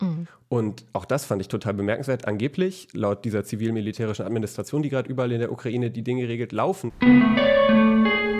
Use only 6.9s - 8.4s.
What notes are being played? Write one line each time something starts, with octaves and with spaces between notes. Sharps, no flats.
C#2 B3
A3
C#5 D5
A3
G#4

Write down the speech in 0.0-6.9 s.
Mhm. Und auch das fand ich total bemerkenswert. Angeblich, laut dieser zivil-militärischen Administration, die gerade überall in der Ukraine die Dinge regelt, laufen